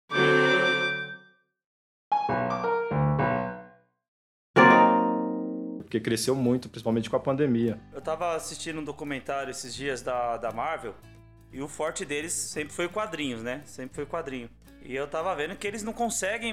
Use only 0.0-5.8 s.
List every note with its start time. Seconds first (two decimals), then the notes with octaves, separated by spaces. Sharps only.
0.12 D3 F#3 C4 D6 G6
2.12 G#5
2.29 B1
2.50 D6
2.64 A#4
2.91 D2
3.19 B1
4.56 F#3 A#3 C4 D5
4.70 D#4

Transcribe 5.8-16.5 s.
Porque cresceu muito, principalmente com a pandemia. Eu tava assistindo um documentário esses dias da, da Marvel e o forte deles sempre foi quadrinhos, né? Sempre foi quadrinho. E eu tava vendo que eles não conseguem